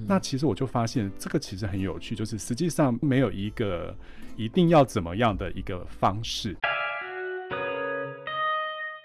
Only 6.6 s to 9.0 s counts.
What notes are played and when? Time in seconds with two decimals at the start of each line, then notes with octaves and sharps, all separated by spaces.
6.64 D5 E5 F5 G#5
7.01 F#4
7.51 C#3 A#4 B4 C#5 D#6
8.27 D#5